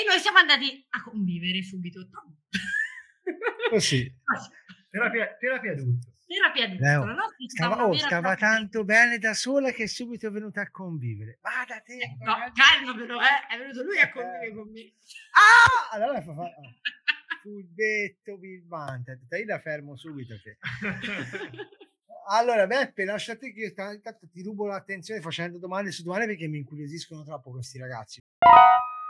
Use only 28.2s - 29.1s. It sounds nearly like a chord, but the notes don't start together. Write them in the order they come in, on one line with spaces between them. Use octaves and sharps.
F5 B5 A#5 D#6 F#5